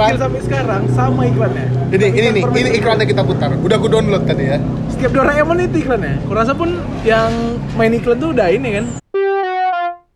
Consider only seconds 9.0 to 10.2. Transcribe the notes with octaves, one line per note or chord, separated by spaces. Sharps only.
G4
F#4
F4